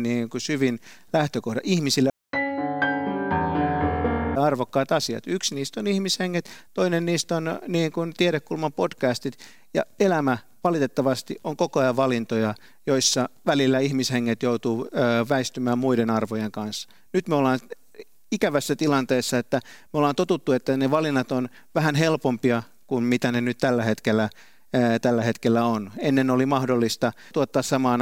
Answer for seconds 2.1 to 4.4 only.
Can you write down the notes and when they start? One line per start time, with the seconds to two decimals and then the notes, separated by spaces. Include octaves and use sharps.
2.33 C#4 B6
2.58 D3
2.82 C#4 G6
3.06 G3
3.31 E2
3.55 D3
3.80 E1
4.04 A#3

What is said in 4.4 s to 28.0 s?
arvokkaat asiat. Yksi niistä on ihmishenget, toinen niistä on niin kuin tiedekulman podcastit. Ja elämä valitettavasti on koko ajan valintoja, joissa välillä ihmishenget joutuu väistymään muiden arvojen kanssa. Nyt me ollaan ikävässä tilanteessa, että me ollaan totuttu, että ne valinnat on vähän helpompia kuin mitä ne nyt tällä hetkellä, tällä hetkellä on. Ennen oli mahdollista tuottaa samaan